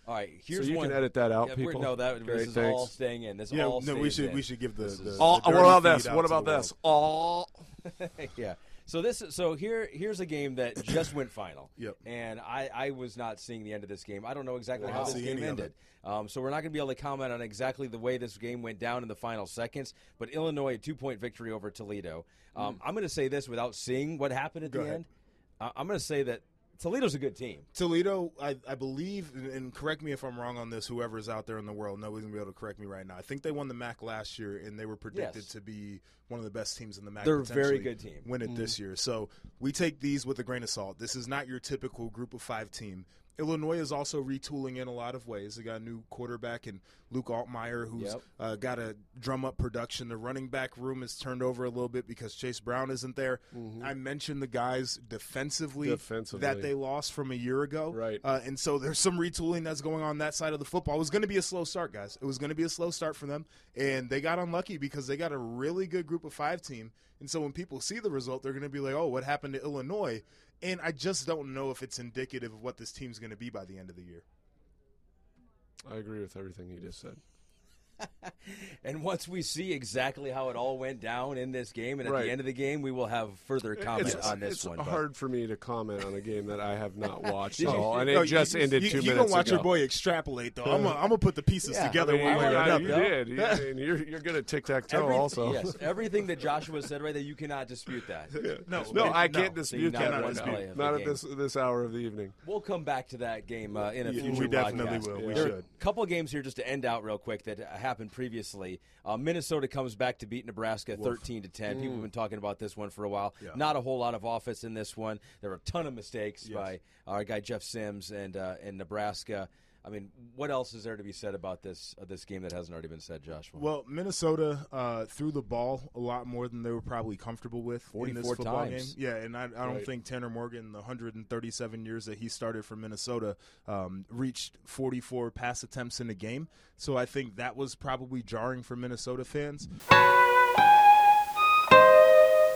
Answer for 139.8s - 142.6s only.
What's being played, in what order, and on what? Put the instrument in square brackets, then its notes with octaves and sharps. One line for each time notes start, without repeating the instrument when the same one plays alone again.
[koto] F#4 C#5 A5 [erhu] B4
[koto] G5 [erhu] G#5
[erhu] D#6
[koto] C5 [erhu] D#5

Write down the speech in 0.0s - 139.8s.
All right, here's you one. can edit that out, Yeah, we're- people. No, that Great, this is thanks. all staying in. This Yeah, all no, we should in. we should give the, This the, is- the Oh, what about this? out What about this? world. Oh, yeah. So this is so here here's a game that just went final. Yep. And I, I was not seeing the end of this game. I don't know exactly Yeah, how this game ended. Um, so we're not going to be able to comment on exactly the way this game went down in the final seconds. But Illinois a two point victory over Toledo. Um, I'm going to say this without seeing what happened at Go the ahead. end. I'm going to say that Toledo's a good team. Toledo, I, I believe, and- and correct me if I'm wrong on this. Whoever's out there in the world, nobody's gonna be able to correct me right now. I think they won the MAC last year, and they were predicted Yes. to be one of the best teams in the MAC. They're a very potentially good team. Win it this mm-hmm. year, so we take these with a grain of salt. This is not your typical Group of Five team. Illinois is also retooling in a lot of ways. They got a new quarterback and Luke Altmyer, who's Yep. uh, got to drum up production. The running back room is turned over a little bit because Chase Brown isn't there. I mentioned the guys defensively, Defensively. that they lost from a year ago. Right. Uh, and so there's some retooling that's going on that side of the football. It was going to be a slow start, guys. It was going to be a slow start for them. And they got unlucky because they got a really good group of five team. And so when people see the result, they're going to be like, oh, what happened to Illinois? And I just don't know if it's indicative of what this team's going to be by the end of the year. I agree with everything you just said. And once we see exactly how it all went down in this game, and at Right. the end of the game, we will have further comment it's on this it's one. but- hard for me to comment on a game that I have not watched at all, and it No, just you, ended you, two you minutes gonna watch ago. your boy extrapolate, though. I'm going to put the pieces Yeah, together I mean, one way or Yeah, another. You did. You, you're, you're good at tic tac toe, Every- also. yes, everything that Joshua said right there, you cannot dispute that. No, No, I can't So you dispute not that. one right now. play of the Not at this this hour of the evening. We'll come back to that game uh, in a Yeah, future we definitely podcast. will. We should. A couple of games here just to end out real quick that uh, happened previously. Uh, Minnesota comes back to beat Nebraska thirteen to ten. People have been talking about this one for a while. Yeah. Not a whole lot of offense in this one. There were a ton of mistakes by our guy Jeff Sims and uh, and Nebraska. I mean, what else is there to be said about this uh, this game that hasn't already been said, Joshua? Well, Minnesota uh, threw the ball a lot more than they were probably comfortable with in this 44 football times. game. Yeah, and I, I don't Right. think Tanner Morgan, the 137 years that he started for Minnesota, um, reached 44 pass attempts in a game. So I think that was probably jarring for Minnesota fans.